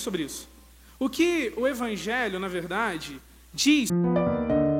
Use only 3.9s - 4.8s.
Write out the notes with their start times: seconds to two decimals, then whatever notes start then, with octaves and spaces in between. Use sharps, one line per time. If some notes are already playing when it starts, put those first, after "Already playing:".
Already playing: F3
4.04 B3
4.16 D5
4.26 D#2
4.50 D3 D#5